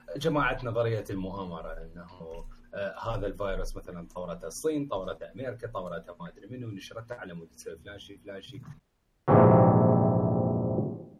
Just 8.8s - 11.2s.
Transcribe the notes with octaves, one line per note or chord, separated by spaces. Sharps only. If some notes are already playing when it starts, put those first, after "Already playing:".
A#1 F2 G#2 C3 E3 F#3